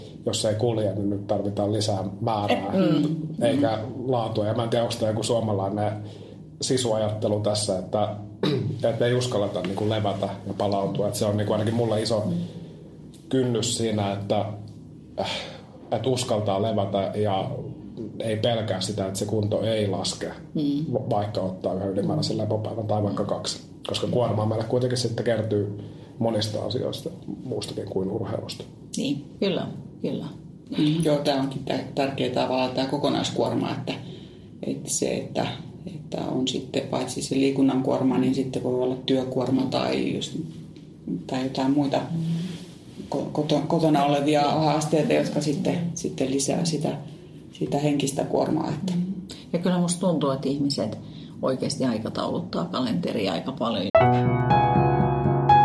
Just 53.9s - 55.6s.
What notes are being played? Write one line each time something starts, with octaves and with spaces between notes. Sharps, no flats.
E5
B2 F#5
C#2
C#2 G#5
C#2
C#2
C#2
G#5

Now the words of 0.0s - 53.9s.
jos ei kulje, niin nyt tarvitaan lisää määrää, mm. eikä laatua. Ja mä en tiedä, onko tämä joku suomalainen sisuajattelu tässä, että, että ei uskalleta niin kuin levätä ja palautua. Että se on niin kuin ainakin mulle iso kynnys siinä, että, että uskaltaa levätä ja ei pelkää sitä, että se kunto ei laske, mm. vaikka ottaa yhden ylimääräisen lepopäivän tai vaikka kaksi. Koska kuormaa meille kuitenkin sitten kertyy monista asioista muustakin kuin urheilusta. Niin, kyllä, kyllä. Mm, joo, tämä onkin tärkeää tavallaan tämä kokonaiskuorma, että, että se, että, että on sitten paitsi se liikunnan kuorma, niin sitten voi olla työkuorma tai, just, tai jotain muita kotona olevia haasteita, jotka sitten, sitten lisää sitä sitä henkistä kuormaa. Että. Ja kyllä musta tuntuu, että ihmiset oikeasti aikatauluttaa kalenteria aika paljon.